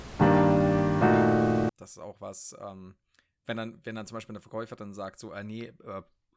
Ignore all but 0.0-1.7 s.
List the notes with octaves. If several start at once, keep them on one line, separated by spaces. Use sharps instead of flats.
G2 D#3 G3 A#3 D4
A#2 A3 D#4 F#4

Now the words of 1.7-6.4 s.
Das ist auch was, ähm, wenn dann, wenn dann zum Beispiel der Verkäufer dann sagt, so, äh, nee, äh,